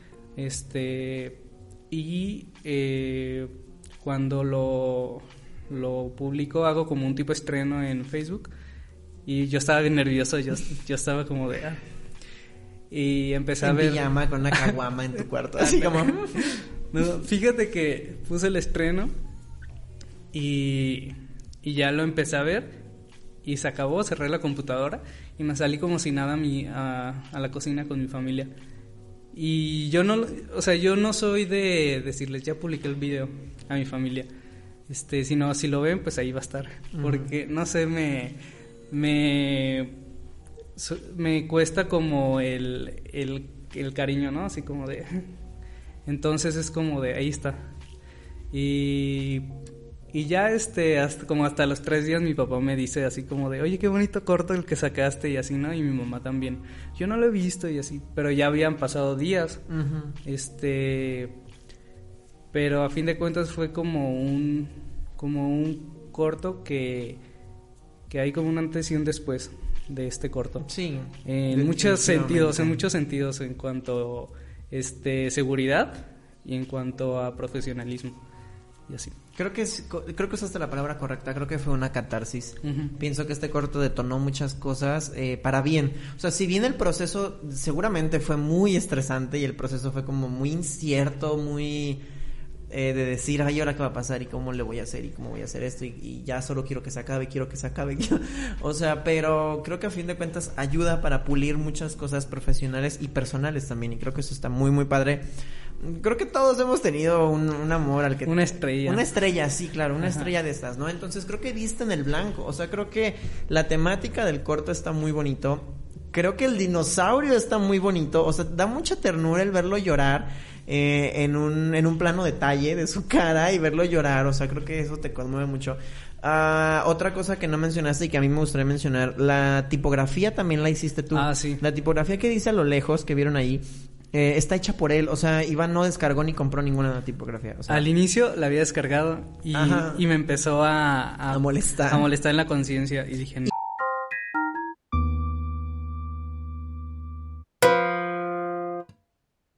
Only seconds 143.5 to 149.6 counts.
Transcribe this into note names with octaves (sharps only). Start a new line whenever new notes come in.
G5 A5 A#5
C5 G5 C6 D#6 F6 A#6
G#6 A#6 B6 D#7
D#4 G5 A#5 F6 A#6
E4 A#5 G#6
D#2 B3 D6
F3 B4